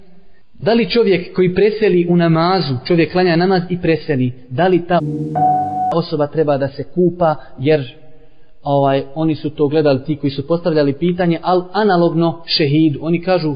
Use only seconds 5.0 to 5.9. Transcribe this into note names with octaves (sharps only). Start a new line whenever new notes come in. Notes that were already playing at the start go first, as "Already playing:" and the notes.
Already playing: D#2 D3
G2 F#5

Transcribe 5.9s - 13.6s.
osoba treba da se kupa, jer ovaj oni su to gledali ti koji su postavljali pitanje, al analogno šehid, oni kažu